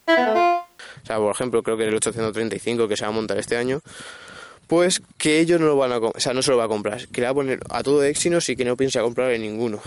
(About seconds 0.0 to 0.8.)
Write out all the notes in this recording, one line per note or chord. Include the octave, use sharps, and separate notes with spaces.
E4
B3
A3
F4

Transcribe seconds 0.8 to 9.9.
o sea, por ejemplo, creo que el 835 que se va a montar este año, pues que ellos no lo van a, o sea, no se lo va a comprar, que le va a poner a todo Exynos y que no piensa comprar en ninguno.